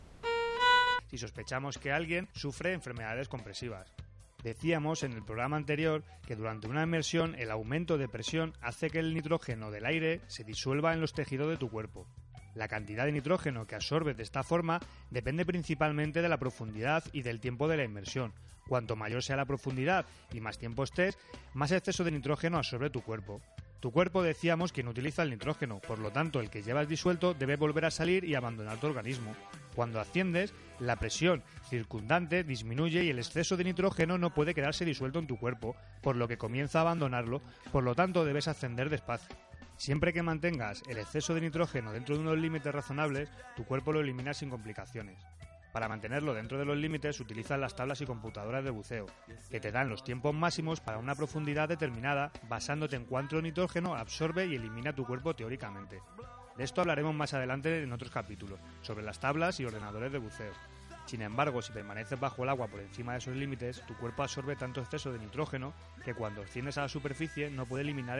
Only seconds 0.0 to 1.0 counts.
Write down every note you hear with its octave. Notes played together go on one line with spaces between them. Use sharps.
A#4
B4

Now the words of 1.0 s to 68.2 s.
si sospechamos que alguien sufre enfermedades compresivas. Decíamos en el programa anterior que durante una inmersión el aumento de presión hace que el nitrógeno del aire se disuelva en los tejidos de tu cuerpo. La cantidad de nitrógeno que absorbes de esta forma depende principalmente de la profundidad y del tiempo de la inmersión. Cuanto mayor sea la profundidad y más tiempo estés, más exceso de nitrógeno absorbe tu cuerpo. Tu cuerpo decíamos que no utiliza el nitrógeno, por lo tanto el que llevas disuelto debe volver a salir y abandonar tu organismo. Cuando asciendes, la presión circundante disminuye y el exceso de nitrógeno no puede quedarse disuelto en tu cuerpo, por lo que comienza a abandonarlo, por lo tanto debes ascender despacio. Siempre que mantengas el exceso de nitrógeno dentro de unos límites razonables, tu cuerpo lo elimina sin complicaciones. Para mantenerlo dentro de los límites utilizan las tablas y computadoras de buceo, que te dan los tiempos máximos para una profundidad determinada basándote en cuánto nitrógeno absorbe y elimina tu cuerpo teóricamente. De esto hablaremos más adelante en otros capítulos, sobre las tablas y ordenadores de buceo. Sin embargo, si permaneces bajo el agua por encima de esos límites, tu cuerpo absorbe tanto exceso de nitrógeno que cuando asciendes a la superficie no puede eliminar